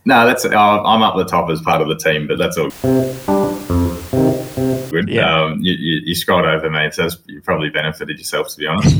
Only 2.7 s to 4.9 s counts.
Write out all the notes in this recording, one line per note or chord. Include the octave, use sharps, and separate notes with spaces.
C3
G3 D4
F2
C3 D#3
C3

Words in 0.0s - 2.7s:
No, that's uh, I'm up the top as part of the team, but that's all